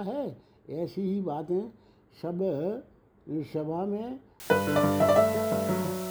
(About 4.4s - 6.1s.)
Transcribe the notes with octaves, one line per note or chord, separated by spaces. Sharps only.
G2 B4
D3
D5
G2
G2 E5
D5
A3 E5
A3
G2
F#3
F#3